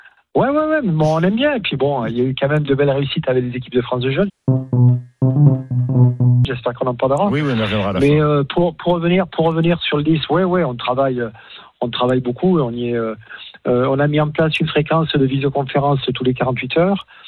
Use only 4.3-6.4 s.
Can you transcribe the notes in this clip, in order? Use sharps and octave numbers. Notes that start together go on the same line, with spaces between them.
C3
B2
C3
D3
C3
B2
C3
B2
B2